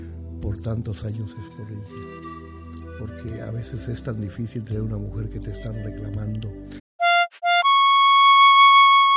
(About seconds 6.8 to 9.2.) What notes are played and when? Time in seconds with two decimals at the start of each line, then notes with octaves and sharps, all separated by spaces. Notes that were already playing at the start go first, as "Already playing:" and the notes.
7.00 F5
7.43 F5
7.64 C#6